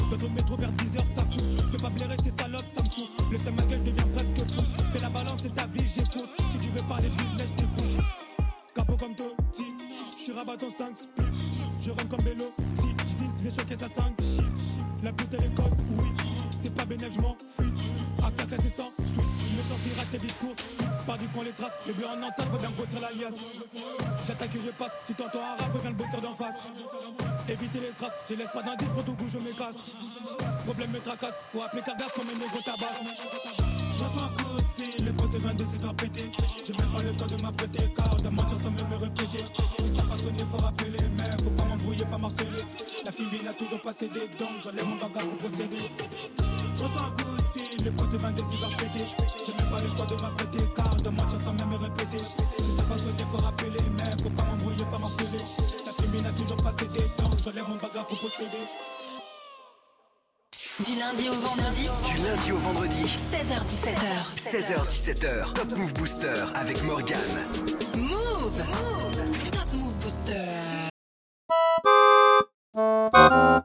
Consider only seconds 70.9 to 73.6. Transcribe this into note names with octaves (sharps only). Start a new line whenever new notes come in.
E5 B5
G#4 C5 D6
A3
D#2 C5 F#5 C#6 D#6
E2 C4 F6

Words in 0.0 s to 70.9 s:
Dans ton métro vers 10h, ça fout. Je peux pas blairer ces salopes, ça me fout. Le seul ma gueule devient presque fou. Fais la balance, c'est ta vie, j'écoute. Si tu veux parler business, t'écoute. Capot comme Totti. Je suis rabat en 5 spliff. Je rentre comme Bello. Si je vise les chocs et ça 5 chiffres. La pute elle est code, oui. C'est pas bénéf, je m'en fuis. Affaire classée sans suite. Méchant pirate, t'es vite pour suite. Par du coin les traces. Les bleus en entente, faut bien grossir l'alias. J'attaque et je passe. Si t'entends un rap, viens le bosser d'en face. Éviter les traces. Je laisse pas d'indice pour tout goût, je me casse. Problème me tracasse. Faut appeler Cargas comme un négro tabasse. Je reçois un coup fil, les potes 22 se faire péter. J'ai même pas le temps de m'apprêter, car de mentir sans même me répéter. Si ça pas sonné, faut rappeler, mais faut pas m'embrouiller, pas marceler. La fille n'a toujours pas cédé, donc j'enlève mon bagage pour procéder. Je reçois un coup de fil, les potes 22 se faire péter. J'ai même pas le temps de m'apprêter, car de mentir sans même me répéter. Si ça pas sonné, faut rappeler, mais faut pas m'embrouiller, pas marceler. La fille n'a toujours pas cédé, donc j'enlève mon bagage pour procéder. Du lundi au vendredi. Du lundi au vendredi. 16h17h. 16h17h. Top Move Booster avec Morgan. Move. Top Move Booster.